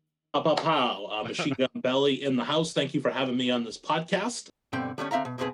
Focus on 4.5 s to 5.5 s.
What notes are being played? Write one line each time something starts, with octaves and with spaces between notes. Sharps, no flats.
G2 B2 D3 C4 G5
D3 G3 A3 C#4
D3 C4 E5 F5 A#5
B2
B1 F2 B2 C4 G#4 B4